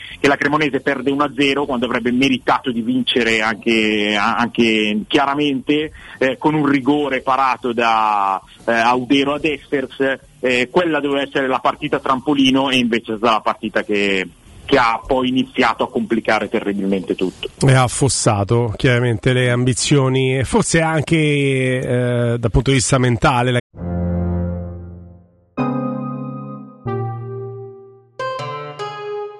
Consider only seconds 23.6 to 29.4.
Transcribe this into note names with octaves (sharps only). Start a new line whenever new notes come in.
A1 F2 F3
C#3 G#3 B3 C4 C5 D#6
A#2 G4
C5
D3
G#4